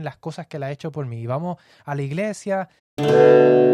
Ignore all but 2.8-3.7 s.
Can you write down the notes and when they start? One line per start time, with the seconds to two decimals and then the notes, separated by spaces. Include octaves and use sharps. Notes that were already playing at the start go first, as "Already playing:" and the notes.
2.98 D3
3.03 A3
3.08 B2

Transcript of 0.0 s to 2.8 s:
las cosas que Él ha hecho por mí. Y vamos a la iglesia